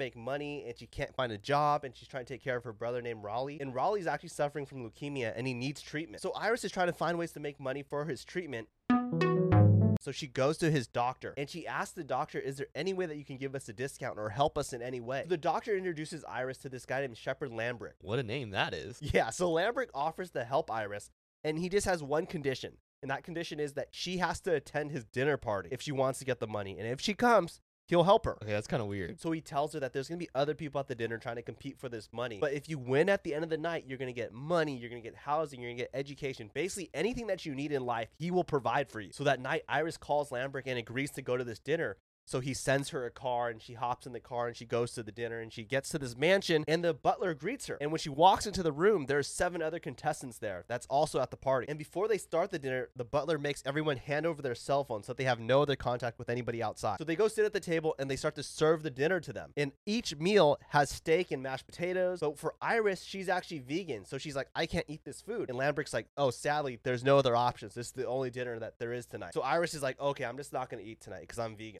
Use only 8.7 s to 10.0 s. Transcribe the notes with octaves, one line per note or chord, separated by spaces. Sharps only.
B3
E3
F#4
F#3
G#2
G#3
A3